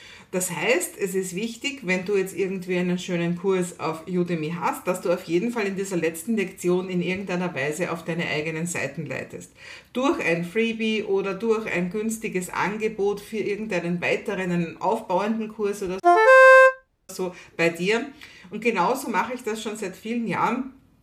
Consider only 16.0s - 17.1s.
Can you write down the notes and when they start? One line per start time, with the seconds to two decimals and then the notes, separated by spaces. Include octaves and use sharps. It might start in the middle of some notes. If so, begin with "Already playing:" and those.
16.05 F4
16.16 A4
16.26 C5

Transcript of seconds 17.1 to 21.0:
so bei dir. Und genauso mache ich das schon seit vielen Jahren